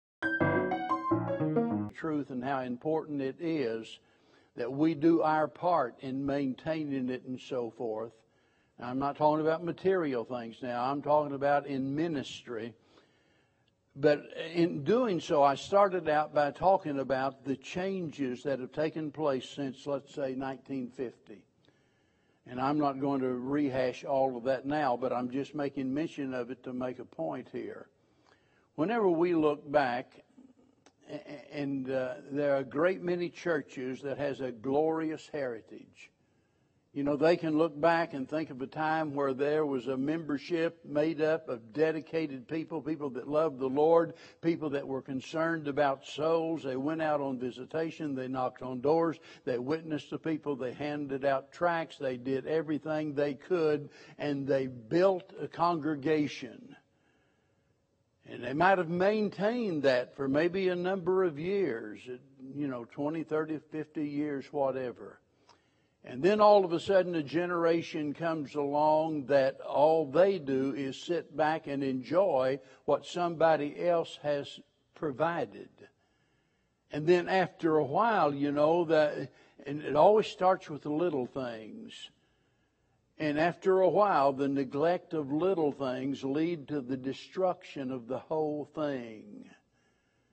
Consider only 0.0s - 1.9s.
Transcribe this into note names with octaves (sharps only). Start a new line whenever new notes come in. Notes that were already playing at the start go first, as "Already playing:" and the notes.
G6
G1
F#3
F#5
C6
A#1
C#5
D#3
A#3
G#2